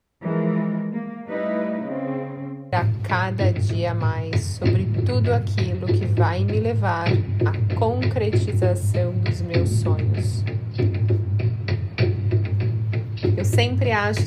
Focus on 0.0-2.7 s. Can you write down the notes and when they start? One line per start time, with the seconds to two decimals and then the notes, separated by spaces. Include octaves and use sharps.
0.22 E3 F3 G#3 A#4
0.92 A#3
1.25 G3 A3 D#4 E4 B4
1.84 C#3 C4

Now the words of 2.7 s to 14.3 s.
a cada dia mais sobre tudo aquilo que vai me levar à concretização dos meus sonhos. Eu sempre acho